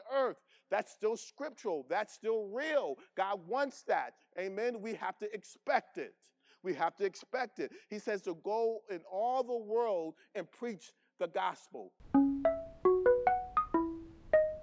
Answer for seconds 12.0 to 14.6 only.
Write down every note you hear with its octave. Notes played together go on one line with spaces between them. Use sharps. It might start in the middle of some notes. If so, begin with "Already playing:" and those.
C#4
E5
F#4
B4
F#5
D#6
E4
D#5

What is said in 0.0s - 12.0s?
earth. That's still scriptural. That's still real. God wants that. Amen. We have to expect it. We have to expect it. He says to go in all the world and preach the gospel.